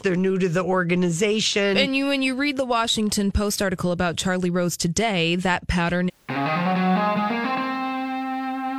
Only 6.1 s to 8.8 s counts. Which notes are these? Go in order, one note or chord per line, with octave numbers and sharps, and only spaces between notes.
C3
C#3
D#3
F3
F#3
F#3
G#3
G#3
A#3
C4
C4